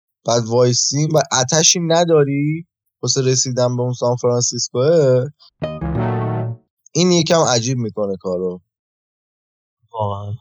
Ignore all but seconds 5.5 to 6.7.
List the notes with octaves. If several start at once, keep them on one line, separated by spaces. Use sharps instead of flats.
D#2 D#5
C#2 E3
A#2 D#3 F#3 A3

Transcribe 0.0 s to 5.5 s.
بعد وایسیم و عطشی نداری واسه رسیدن به اون سان فرانسیسکوه؟